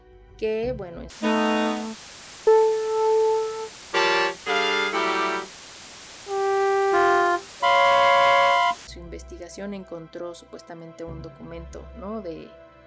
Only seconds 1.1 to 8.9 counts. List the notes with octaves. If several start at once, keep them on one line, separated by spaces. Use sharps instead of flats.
A3 B3 D#4
A4
F3 G3 G4 A#4 C#5 A5
G3 D4 G#4 A4 F5
F#3 G3 A3 E4 G4
G4
F4
C#5 F5 B5 C6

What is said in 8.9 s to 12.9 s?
su investigación encontró supuestamente un documento, ¿no? De,